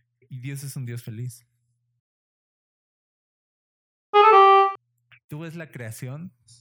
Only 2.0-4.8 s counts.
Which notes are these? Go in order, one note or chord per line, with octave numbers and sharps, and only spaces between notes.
G#4
A4
G4